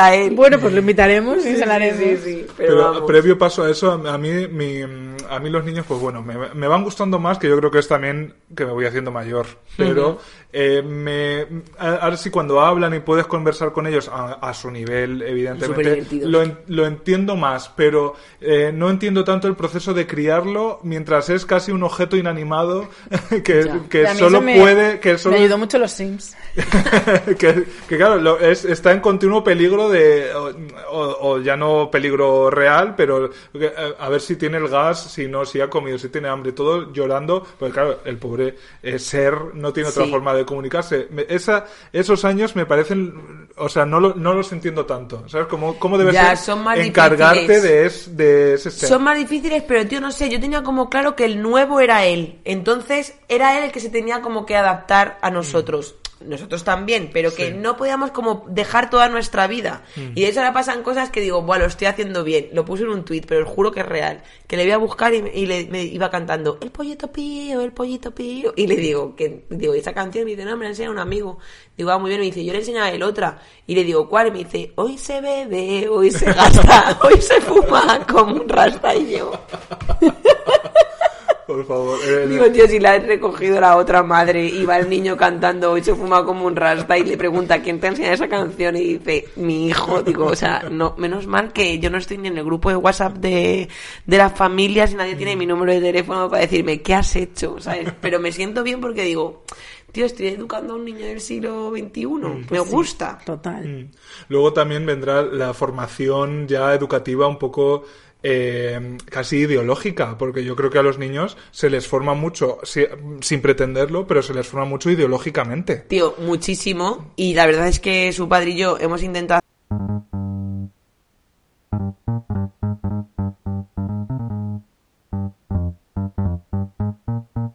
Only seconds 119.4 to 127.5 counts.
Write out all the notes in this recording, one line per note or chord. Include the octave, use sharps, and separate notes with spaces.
G#2
G2
G#2
G2
G#2
G2
A#2
G#2
G2
G#2
G2
G#2
G2
G2
G2
G#2
C3
A#2
G#2
G2
G2
F2
G2
G2
F2
G2
G#2
A#2
A#2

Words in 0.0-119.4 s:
a él. Bueno, pues lo invitaremos y se la haremos. sí, sí, Pero, pero, vamos. previo paso a eso, a mí, mi, a mí los niños, pues bueno, me, me van gustando más, que yo creo que es también que me voy haciendo mayor. Pero eh, me, ahora sí, cuando hablan y puedes conversar con ellos a, a su nivel, evidentemente, lo, en- lo entiendo más, pero eh, no entiendo tanto el proceso de criarlo mientras es casi un objeto inanimado que, que solo me- puede... Que solo Me ayudó mucho los Sims. que, que claro, lo- es- está en continuo peligro de, o, o- o ya no peligro real, pero eh, a ver si tiene el gas, si no, si ha comido, si tiene hambre, todo llorando, porque claro, el pobre eh, ser no tiene otra Sí. forma de comunicarse. Me- Esa, esos años me parecen, o sea, no, lo- no los entiendo tanto, ¿sabes? ¿Cómo, cómo debe Ya, ser son más encargarte difíciles. de, es- de ese ser? Son más difíciles, pero tío, no sé, yo tenía como claro que el nuevo era él. Entonces, era él el que se tenía como que adaptar a nosotros. Nosotros también, pero que Sí. no podíamos como dejar toda nuestra vida. Mm. Y de hecho ahora pasan cosas que digo, bueno, lo estoy haciendo bien. Lo puse en un tuit, pero os juro que es real. Que le voy a buscar y, le, me iba cantando, el pollito pío, el pollito pío. Y le digo, que digo, esa canción, me dice, no, me la enseña un amigo. Digo, ah, muy bien, me dice, yo le enseñaba él otra. Y le digo, ¿cuál? Y me dice, hoy se bebe, hoy se gasta, hoy se fuma como un rasta y yo. Por favor. eh, Digo, tío, si la he recogido la otra madre y va el niño cantando hoy se fuma como un rasta y le pregunta quién te enseña esa canción y dice, mi hijo, digo, o sea, no, menos mal que yo no estoy ni en el grupo de WhatsApp de, de las familias y nadie tiene mi número de teléfono para decirme, ¿qué has hecho? ¿Sabes? Pero me siento bien porque digo, tío, estoy educando a un niño del siglo XXI, me gusta. Total. Mm. Luego también vendrá la formación ya educativa un poco eh, casi ideológica, porque yo creo que a los niños se les forma mucho, si- sin pretenderlo, pero se les forma mucho ideológicamente. Tío, muchísimo. Y la verdad es que su padre y yo hemos intentado